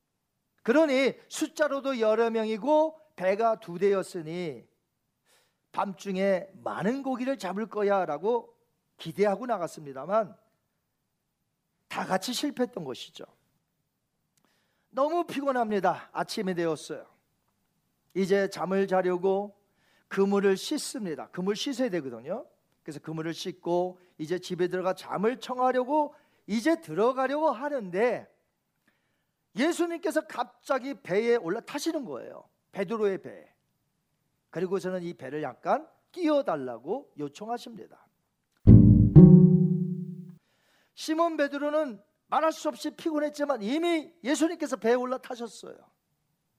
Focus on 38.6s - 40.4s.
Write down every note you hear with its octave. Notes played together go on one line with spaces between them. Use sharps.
A1 G2 A#2
D#3 F3 F#3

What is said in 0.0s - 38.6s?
그러니 숫자로도 여러 명이고 배가 두 대였으니 밤중에 많은 고기를 잡을 거야 라고 기대하고 나갔습니다만 다 같이 실패했던 것이죠. 너무 피곤합니다. 아침이 되었어요. 이제 잠을 자려고 그물을 씻습니다. 그물 씻어야 되거든요. 그래서 그물을 씻고 이제 집에 들어가 잠을 청하려고 이제 들어가려고 하는데 예수님께서 갑자기 배에 올라타시는 거예요. 베드로의 배. 그리고 저는 이 배를 약간 끼워달라고 요청하십니다.